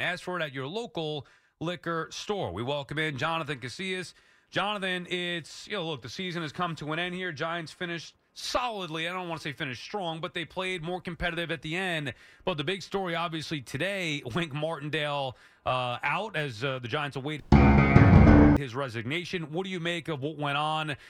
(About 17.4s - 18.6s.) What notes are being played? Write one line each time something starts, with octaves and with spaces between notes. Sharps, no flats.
C#2 B2
C#3
F#2 A2 C#3
C#2 D#3
D1 D2 A3 D4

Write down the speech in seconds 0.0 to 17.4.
Ask for it at your local liquor store. We welcome in Jonathan Casillas. Jonathan, it's, you know, look, the season has come to an end here. Giants finished solidly. I don't want to say finished strong, but they played more competitive at the end. But the big story, obviously, today, Wink Martindale uh, out as uh, the Giants await